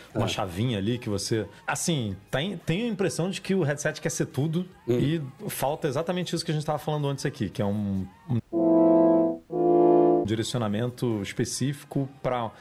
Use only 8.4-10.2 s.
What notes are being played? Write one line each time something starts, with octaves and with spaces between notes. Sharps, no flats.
A2 F3 B3 E4
E3 A3 D4 F4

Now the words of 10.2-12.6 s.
direcionamento específico para.